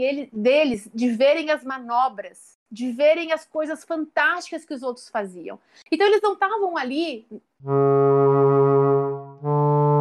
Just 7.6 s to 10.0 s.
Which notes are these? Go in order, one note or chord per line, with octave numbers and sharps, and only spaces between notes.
C#3
D3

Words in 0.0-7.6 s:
ele, deles de verem as manobras, de verem as coisas fantásticas que os outros faziam. Então eles não estavam ali